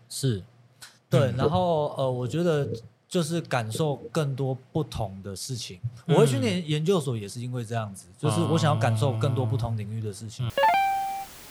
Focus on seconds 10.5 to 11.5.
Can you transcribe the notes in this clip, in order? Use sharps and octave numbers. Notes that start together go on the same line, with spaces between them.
C#5
A5
F5
G5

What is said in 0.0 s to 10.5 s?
是，对。然后呃，我觉得。就是感受更多不同的事情。我会去念研究所，也是因为这样子，就是我想要感受更多不同领域的事情。